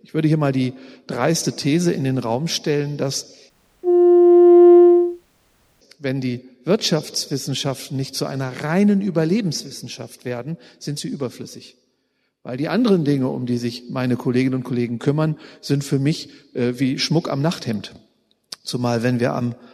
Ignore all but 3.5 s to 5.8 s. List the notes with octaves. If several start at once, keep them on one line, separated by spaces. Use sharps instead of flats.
F4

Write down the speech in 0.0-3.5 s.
Ich würde hier mal die dreiste These in den Raum stellen, dass